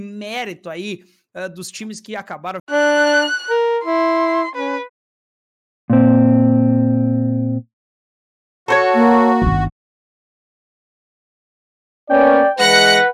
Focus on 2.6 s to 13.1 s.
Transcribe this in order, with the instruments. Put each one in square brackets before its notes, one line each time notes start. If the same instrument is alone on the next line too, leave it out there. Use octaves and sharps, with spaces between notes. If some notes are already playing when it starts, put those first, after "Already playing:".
[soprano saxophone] D4 [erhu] F#6
[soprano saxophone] A#4
[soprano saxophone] E4 [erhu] C6
[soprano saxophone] C#4 [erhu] B4
[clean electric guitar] A#2 C4
[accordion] F#4 [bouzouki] A4 C5 C#5
[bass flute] A#3
[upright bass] G1 D#3
[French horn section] A#3 B3 C#4 [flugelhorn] D5 [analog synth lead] G5
[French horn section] E3 G#3 [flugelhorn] B4 [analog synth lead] F#5 [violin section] F#6 A#6 C#7